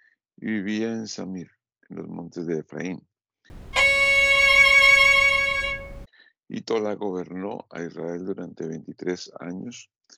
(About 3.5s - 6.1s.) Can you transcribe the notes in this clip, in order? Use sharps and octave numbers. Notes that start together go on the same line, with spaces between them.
C#5 C#6